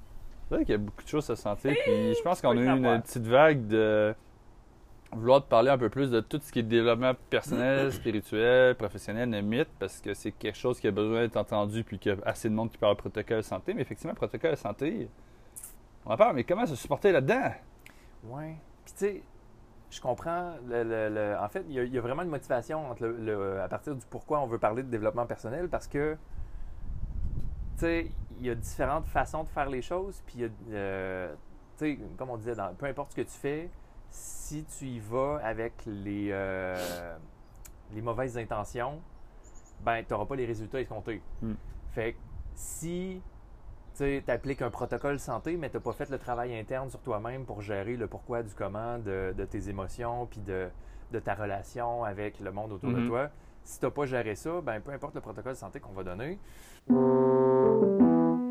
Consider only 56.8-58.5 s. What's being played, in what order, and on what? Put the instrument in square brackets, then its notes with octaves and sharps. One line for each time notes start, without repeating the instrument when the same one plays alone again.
[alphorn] C3 [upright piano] B3
[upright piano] A3
G3
[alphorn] E3 [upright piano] B3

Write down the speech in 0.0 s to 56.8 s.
C'est vrai qu'il y a beaucoup de choses à santé. Puis je pense qu'on a eu une petite vague de vouloir te parler un peu plus de tout ce qui est développement personnel, spirituel, professionnel, mythe, parce que c'est quelque chose qui a besoin d'être entendu puis qu'il y a assez de monde qui parle de protocole santé. Mais effectivement, protocole santé, on en parle, mais comment se supporter là-dedans? Ouais. Puis tu sais, je comprends. Le, le- le- en fait, il y, a, il y a vraiment une motivation entre le- le- à partir du pourquoi on veut parler de développement personnel parce que, tu sais, il y a différentes façons de faire les choses. Puis, il y a, euh, tu sais, comme on disait, dans, peu importe ce que tu fais, si tu y vas avec les, euh, les mauvaises intentions, ben, tu n'auras pas les résultats escomptés. Mm. Fait que si tu appliques un protocole santé, mais tu n'as pas fait le travail interne sur toi-même pour gérer le pourquoi du comment de, de tes émotions puis de, de ta relation avec le monde autour de Mhm. toi. Si tu n'as pas géré ça, ben, peu importe le protocole santé qu'on va donner,